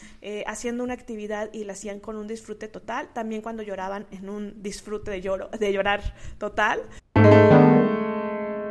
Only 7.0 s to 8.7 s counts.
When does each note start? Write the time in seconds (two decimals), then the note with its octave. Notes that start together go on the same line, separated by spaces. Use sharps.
7.16 G#2 A3
7.24 G#3
7.31 A3
7.51 D#3 G3 B3 D4